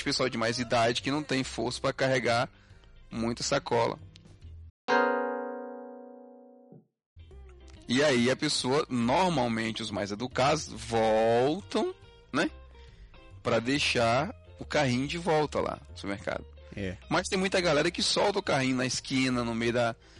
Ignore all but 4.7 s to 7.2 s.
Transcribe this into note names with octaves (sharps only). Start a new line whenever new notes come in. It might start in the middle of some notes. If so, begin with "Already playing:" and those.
B3 C#4 G#4 A#4 C5